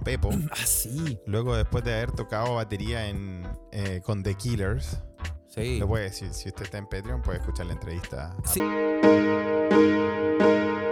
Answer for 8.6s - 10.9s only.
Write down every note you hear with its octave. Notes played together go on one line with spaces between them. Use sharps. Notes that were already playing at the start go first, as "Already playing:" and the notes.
Already playing: G#3 D#4 A#4
G#3 D#4 A#4
G#3 D#4 A#4
G#3 D#4 A#4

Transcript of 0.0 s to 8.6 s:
a Pepo. Ah, sí. Luego, después de haber tocado batería en, eh, con The Killers, Sí. lo puede decir, si usted está en Patreon, puede escuchar la entrevista a Sí.